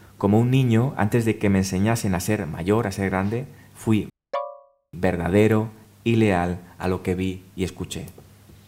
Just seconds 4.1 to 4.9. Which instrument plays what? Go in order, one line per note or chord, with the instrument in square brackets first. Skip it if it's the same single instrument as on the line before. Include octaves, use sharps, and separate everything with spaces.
[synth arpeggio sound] C#5 D5 F5 B5 C#6 D6